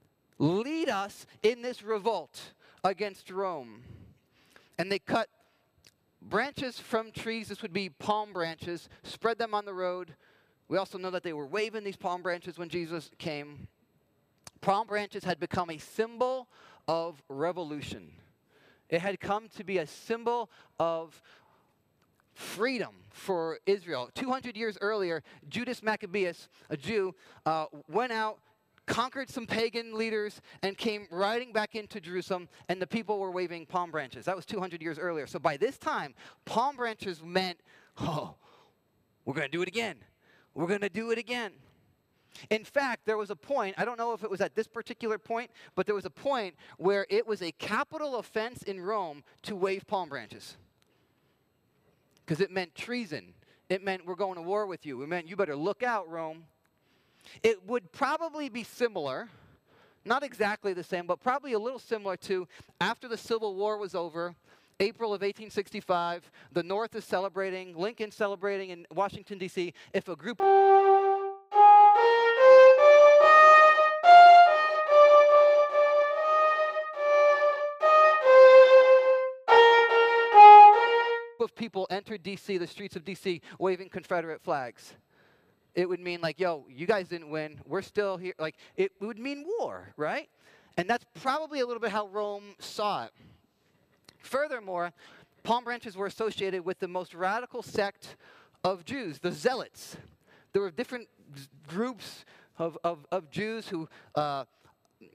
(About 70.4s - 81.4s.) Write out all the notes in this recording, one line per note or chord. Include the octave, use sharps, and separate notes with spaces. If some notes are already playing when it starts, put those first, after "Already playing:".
Already playing: G4
G#4
A#4
C5
D5
D#5
F5
D#5
D5
D5
D5
D#5
D5
D#5
C5
A#4
A#4
G#4
A#4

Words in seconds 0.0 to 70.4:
Lead us in this revolt against Rome. And they cut branches from trees, this would be palm branches, spread them on the road. We also know that they were waving these palm branches when Jesus came. Palm branches had become a symbol of revolution. It had come to be a symbol of freedom for Israel. 200 years earlier, Judas Maccabeus, a Jew, uh, went out conquered some pagan leaders and came riding back into Jerusalem, and the people were waving palm branches. That was 200 years earlier. So by this time, palm branches meant, oh, we're going to do it again. We're going to do it again. In fact, there was a point, I don't know if it was at this particular point, but there was a point where it was a capital offense in Rome to wave palm branches. Because it meant treason. It meant we're going to war with you. It meant you better look out, Rome. It would probably be similar, not exactly the same, but probably a little similar to after the Civil War was over, April of 1865, the North is celebrating, Lincoln celebrating in Washington, D.C., if a group